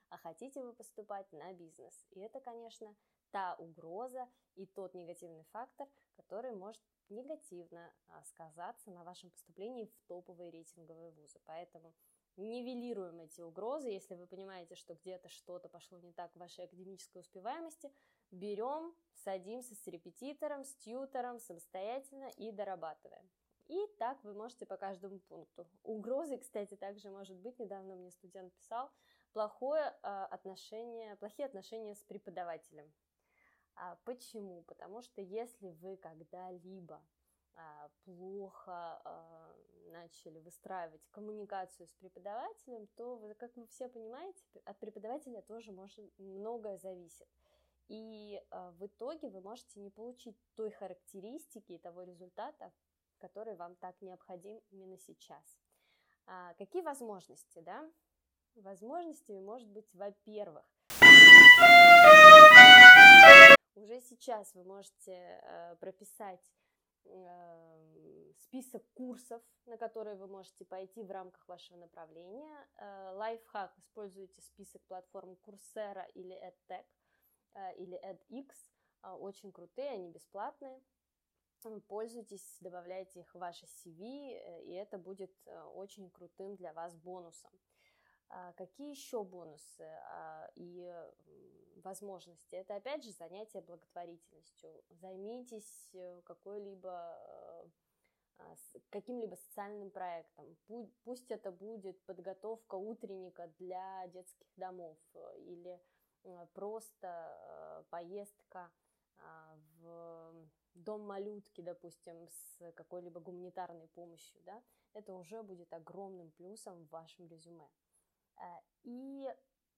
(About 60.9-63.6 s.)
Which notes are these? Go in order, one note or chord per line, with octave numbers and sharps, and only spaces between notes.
B5
F5
D#5
F#5 B5
G5
C#5 E5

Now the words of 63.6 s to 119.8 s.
уже сейчас вы можете э, прописать э, список курсов, на которые вы можете пойти в рамках вашего направления. Э, лайфхак, используйте список платформ Coursera или EdTech или edX, очень крутые, они бесплатные. Пользуйтесь, добавляйте их в ваше CV, и это будет очень крутым для вас бонусом. А какие еще бонусы а, и возможности? Это опять же занятие благотворительностью. Займитесь э, какой-либо э, каким-либо социальным проектом. Пусть это будет подготовка утренника для детских домов э, или просто поездка в дом малютки, допустим, с какой-либо гуманитарной помощью. Да? Это уже будет огромным плюсом в вашем резюме. Э, и